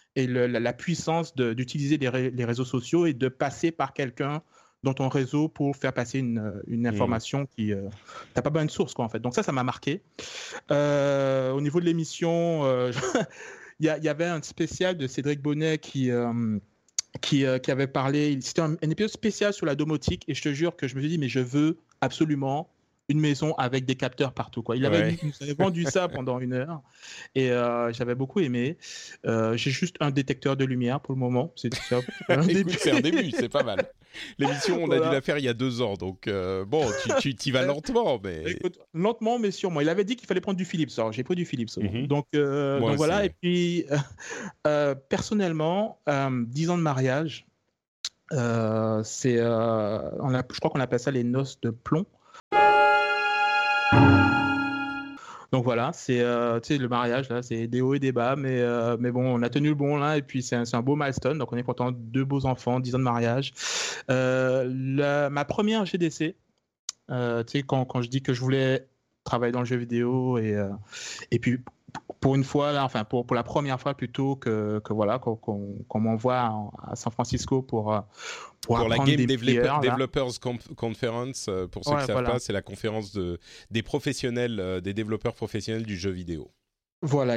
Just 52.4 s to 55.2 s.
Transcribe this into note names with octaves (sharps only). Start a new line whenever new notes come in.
G#4 D5 G#5 F6
G2 A#2 C#3 C#4 D#4 A5